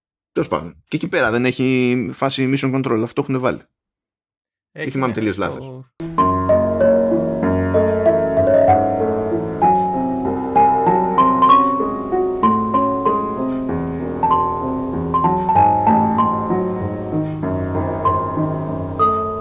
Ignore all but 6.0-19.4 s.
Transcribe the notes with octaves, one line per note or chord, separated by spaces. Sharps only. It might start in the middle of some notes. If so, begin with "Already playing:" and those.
Already playing: E3
F#2 C6
F#1 D#5
F#1 C#5
E3
F#2
A3 D#5
E3 E5
G#2 E5
C#5
D#5
E5
G#2 F#5
A3
E3
F#3 G#5
C3
C2
C2 G#5
F#3 A5
C3 C6
C6
C#4 C#6
G#3
F#4
A2 C6
C#4 C6
G#3 C6
C3
E2
E1
A5
E1 C6
C3
E2
C6
F#3 A5
A5
G#2 G#5
A1 A5
A1 C6
F#3
G#2
D#3
F#2
G#1
G#1 C6
D#3
F#2
A3 D#6